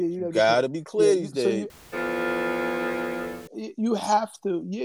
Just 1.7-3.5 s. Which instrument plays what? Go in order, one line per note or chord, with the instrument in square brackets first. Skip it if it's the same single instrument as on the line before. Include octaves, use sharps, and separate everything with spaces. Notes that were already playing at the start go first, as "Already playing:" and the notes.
[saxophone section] E2 F3 A4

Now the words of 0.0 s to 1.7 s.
you, gotta, gotta be clear these days.